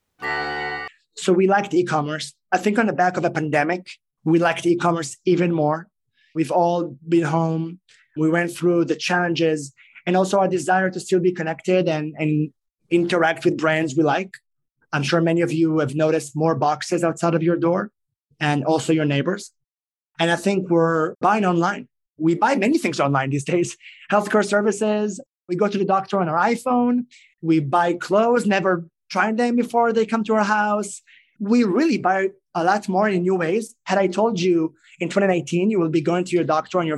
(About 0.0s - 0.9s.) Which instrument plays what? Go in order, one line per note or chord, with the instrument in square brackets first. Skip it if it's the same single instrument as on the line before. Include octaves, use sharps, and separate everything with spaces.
[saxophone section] D2 [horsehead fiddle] F#5 [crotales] D6 A#6 B6